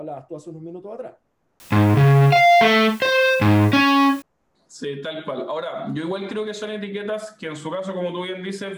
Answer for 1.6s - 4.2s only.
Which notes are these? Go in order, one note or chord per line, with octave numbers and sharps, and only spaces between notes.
G#2
C#3
F5
A3
C5
G#2
C#4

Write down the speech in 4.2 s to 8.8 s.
Sí, tal cual. Ahora, yo igual creo que son etiquetas que en su caso, como tú bien dices,